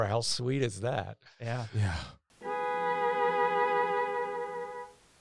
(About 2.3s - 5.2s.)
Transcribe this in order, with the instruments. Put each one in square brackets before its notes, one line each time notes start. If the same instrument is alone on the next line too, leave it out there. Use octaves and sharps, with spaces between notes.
[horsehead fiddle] G#4 B4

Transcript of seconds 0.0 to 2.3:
How sweet is that? yeah. Yeah.